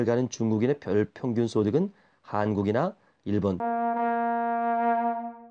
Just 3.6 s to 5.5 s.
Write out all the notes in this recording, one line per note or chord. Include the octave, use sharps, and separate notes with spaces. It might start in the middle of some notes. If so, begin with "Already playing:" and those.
Already playing: A#3
A#3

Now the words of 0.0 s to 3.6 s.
가는 중국인의 월 평균 소득은 한국이나 일본,